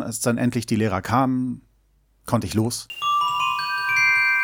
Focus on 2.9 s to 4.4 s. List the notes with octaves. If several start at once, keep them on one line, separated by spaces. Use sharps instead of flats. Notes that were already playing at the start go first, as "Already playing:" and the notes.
Already playing: F7
D6
B5
F7
C6 D#7
G6
G6
D7
G6 C7
G6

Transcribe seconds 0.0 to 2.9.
Als dann endlich die Lehrer kamen, konnte ich los